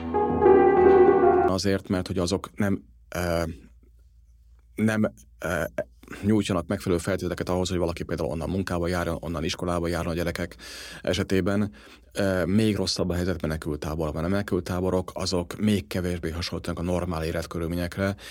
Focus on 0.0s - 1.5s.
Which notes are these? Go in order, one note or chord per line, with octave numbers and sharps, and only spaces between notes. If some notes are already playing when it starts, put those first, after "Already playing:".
Already playing: E2
G#4
E2
G#4
G4
E2 F#4
G4
F#4
G4
F4
F#4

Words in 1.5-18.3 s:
azért, mert hogy azok nem e, nem e, nyújtsanak megfelelő feltételeket ahhoz, hogy valaki például onnan munkába járjon, onnan iskolába járjon a gyerekek esetében. E, még rosszabb a helyzet menekültáborban. A menekültáborok azok még kevésbé hasonlítanak a normál életkörülményekre,